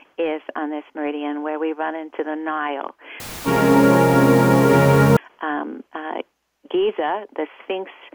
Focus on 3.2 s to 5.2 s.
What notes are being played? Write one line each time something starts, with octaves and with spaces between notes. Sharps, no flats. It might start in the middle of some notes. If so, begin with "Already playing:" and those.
C3 F3 G#3 C#4 A#4
F2 C#3 G#3 C#4 A#4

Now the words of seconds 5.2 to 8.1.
Um, uh, Giza, the Sphinx